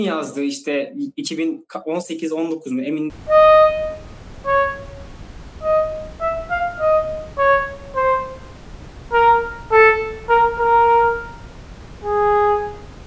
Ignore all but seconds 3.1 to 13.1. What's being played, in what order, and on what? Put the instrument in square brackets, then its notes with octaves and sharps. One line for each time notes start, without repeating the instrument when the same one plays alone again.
[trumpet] D#5
C#5
D#5
E5
F5
D#5
C#5
C5
A#4
A4
A#4
A#4
G#4